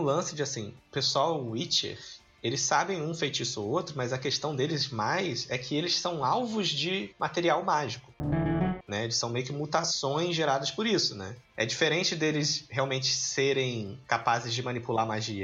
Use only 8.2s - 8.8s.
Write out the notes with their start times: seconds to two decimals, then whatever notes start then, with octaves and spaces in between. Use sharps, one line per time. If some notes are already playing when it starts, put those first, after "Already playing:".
Already playing: E1 D2 D3
8.32 E3
8.46 E3
8.61 F#3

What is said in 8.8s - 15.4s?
Né? Eles são meio que mutações geradas por isso, né? É diferente deles realmente serem capazes de manipular magia.